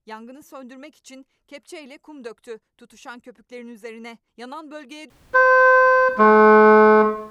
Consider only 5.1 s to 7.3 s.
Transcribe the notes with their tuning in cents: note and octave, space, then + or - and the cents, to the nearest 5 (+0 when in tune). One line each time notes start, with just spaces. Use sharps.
C5 -30
A3 -40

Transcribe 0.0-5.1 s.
yangını söndürmek için kepçeyle kum döktü tutuşan köpüklerin üzerine. Yanan bölgeye